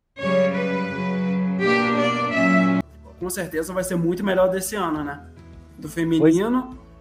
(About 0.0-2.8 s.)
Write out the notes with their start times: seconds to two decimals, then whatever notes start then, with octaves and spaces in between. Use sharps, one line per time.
0.20 F#2 C#3 G3 C#5
0.56 B4
0.92 F#2 C#3 F#3
1.63 B2 A#3 D4 G4
1.98 D5
2.33 A#2 F#3 C#4 E5